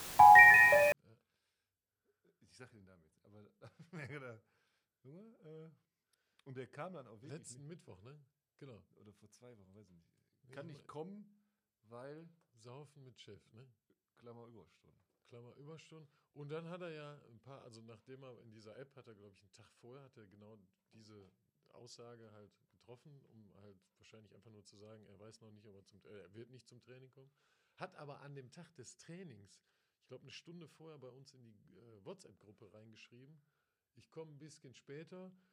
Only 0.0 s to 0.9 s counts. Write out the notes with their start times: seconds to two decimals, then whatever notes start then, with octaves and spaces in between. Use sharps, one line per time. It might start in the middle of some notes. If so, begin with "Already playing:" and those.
0.19 F#5 G#5 B5
0.35 A#6 D7
0.50 A6 D#7
0.72 D5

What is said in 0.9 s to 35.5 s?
Ja. Ich sage den Namen jetzt, aber da habe ich mir gedacht, Junge, äh, und der kam dann auch wirklich Letzten Mittwoch, ne? Genau. nicht, oder vor zwei Wochen, weiß ich nicht. Kann nicht kommen, weil Saufen mit Chef, ne? Klammer Überstunden. Klammer Überstunden. Und dann hat er ja ein paar, also nachdem er in dieser App hat er, glaube ich, einen Tag vorher, hat er genau diese Aussage halt getroffen, um halt wahrscheinlich einfach nur zu sagen, er weiß noch nicht, ob er zum, äh, er wird nicht zum Training kommen. Hat aber an dem Tag des Trainings, ich glaube, eine Stunde vorher bei uns in die äh, WhatsApp-Gruppe reingeschrieben, ich komme ein bisschen später,